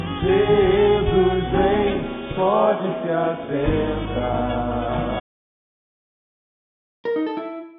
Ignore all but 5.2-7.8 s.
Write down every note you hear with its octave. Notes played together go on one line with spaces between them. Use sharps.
A#4
D#4
A4
E4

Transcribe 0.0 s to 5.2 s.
Jesus vem, pode se assentar.